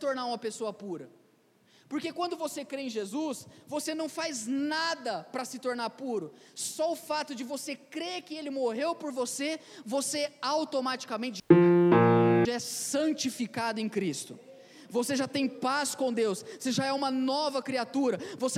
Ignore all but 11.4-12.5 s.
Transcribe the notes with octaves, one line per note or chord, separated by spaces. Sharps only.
F3
A#2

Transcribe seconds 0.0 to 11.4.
tornar uma pessoa pura. Porque quando você crê em Jesus, você não faz nada para se tornar puro. Só o fato de você crer que Ele morreu por você, você automaticamente